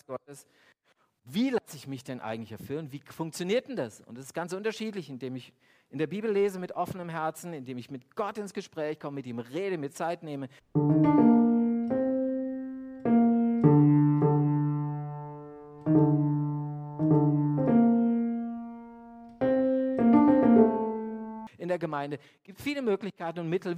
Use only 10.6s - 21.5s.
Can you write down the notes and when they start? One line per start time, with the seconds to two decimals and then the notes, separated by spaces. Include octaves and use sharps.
10.75 D3
10.89 D#3
11.04 D4
11.18 A#3
11.90 C4
13.05 A#3
13.64 D3
14.22 D3
15.86 D#3
15.95 D3
16.99 D#3
17.11 D3
17.58 C4
17.67 A#3
19.41 C4
19.99 A#3
20.13 D4
20.28 C4
20.43 A#3
20.56 A3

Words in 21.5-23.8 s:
in der Gemeinde. Es gibt viele Möglichkeiten und Mittel,